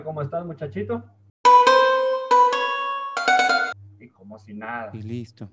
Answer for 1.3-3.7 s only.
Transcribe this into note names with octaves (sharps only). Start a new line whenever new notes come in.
B4
C5
B4
C#5
F5
F#5
F#5
F5